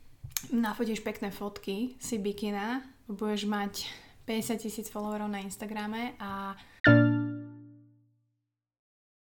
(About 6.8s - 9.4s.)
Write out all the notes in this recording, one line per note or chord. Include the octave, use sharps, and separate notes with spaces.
A#2 D4 F6 A6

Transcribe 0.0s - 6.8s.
nafotíš pekné fotky, si bikina, budeš mať 50 tisíc followerov na Instagrame a